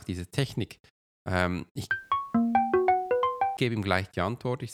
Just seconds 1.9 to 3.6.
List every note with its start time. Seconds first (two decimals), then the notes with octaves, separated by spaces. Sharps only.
1.91 G6
2.12 C#6
2.34 A#3
2.55 G5
2.74 F#4
2.88 F#5
3.11 B4
3.23 C6
3.41 G5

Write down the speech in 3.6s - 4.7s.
gebe ihm gleich die Antwort, ich